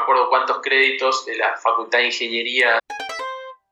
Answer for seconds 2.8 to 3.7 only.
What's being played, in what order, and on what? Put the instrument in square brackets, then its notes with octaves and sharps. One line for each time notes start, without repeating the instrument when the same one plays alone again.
[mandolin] G#5
G5
E5
C5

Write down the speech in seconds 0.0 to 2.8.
acuerdo cuántos créditos de la Facultad de Ingeniería